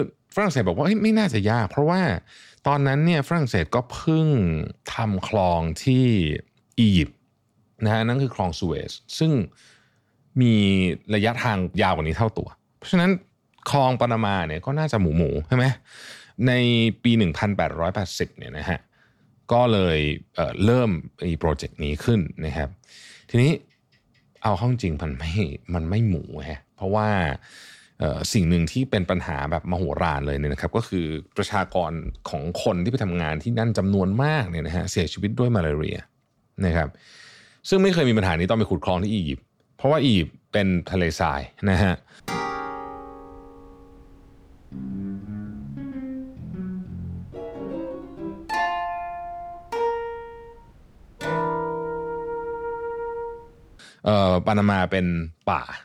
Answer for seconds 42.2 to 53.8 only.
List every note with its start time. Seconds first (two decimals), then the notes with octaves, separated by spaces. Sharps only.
42.28 C#4 G4 G#4 A#4
44.72 C2
44.90 G2
45.21 G#2
45.46 C#2
45.77 C#4
45.92 C4
46.37 E1
46.54 F#3
46.85 F1
47.32 D4 F#4 A#4 C5 E5 G#5
47.53 D3 F3 G3 C#4 F4 A#4
47.69 D#4 E4 F#4 C5 C#5 A#5
47.87 C#4 F#4
48.02 F4
48.16 F3 G3 E4
48.49 F4 A5
49.72 A#4
51.21 E3 D4 A#4